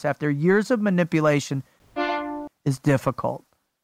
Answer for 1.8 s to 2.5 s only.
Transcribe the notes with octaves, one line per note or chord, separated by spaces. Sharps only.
D4 F4